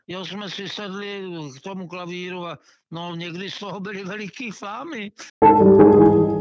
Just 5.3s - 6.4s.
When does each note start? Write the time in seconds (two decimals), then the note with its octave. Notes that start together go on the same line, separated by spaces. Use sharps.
5.42 G#2 A4 A5
5.60 G3
5.79 G#2 G#4 G#5
5.98 E3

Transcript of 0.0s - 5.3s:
Jo, jsme si sedli k tomu klavíru a no někdy z toho byly veliký fámy